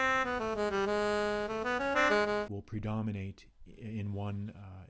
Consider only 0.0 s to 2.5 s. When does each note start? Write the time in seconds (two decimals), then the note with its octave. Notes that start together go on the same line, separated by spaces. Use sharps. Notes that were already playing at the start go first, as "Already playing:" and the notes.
Already playing: C4
0.24 B3
0.39 A3
0.56 G#3
0.70 G3
0.86 G#3
1.48 A3
1.64 B3
1.79 C#4
1.95 C4 D4
2.10 G#3
2.26 G#3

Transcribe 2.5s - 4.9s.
will predominate in one uh,